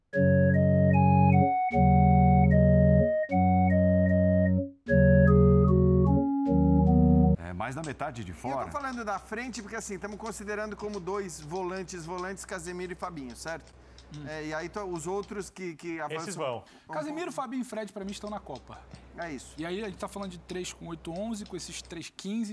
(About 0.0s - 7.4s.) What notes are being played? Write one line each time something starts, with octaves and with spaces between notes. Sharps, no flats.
F#2 C#3 F#3 C#5
D#5
G#5
F#5
D#2 C#3 F#3 F#5
D#5
F#2 F#3 F#5
D#5
D#5
D#2 C#3 F#3 C#5
G#4
F#4
C#4
D#2 D#3 F#3
B3